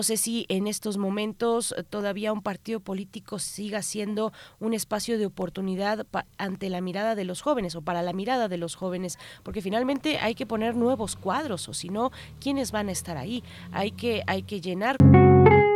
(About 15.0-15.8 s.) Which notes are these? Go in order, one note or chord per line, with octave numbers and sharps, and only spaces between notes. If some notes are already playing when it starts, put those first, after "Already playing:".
Already playing: F#2 C#3 G#3 C4
F#4
A4
G#4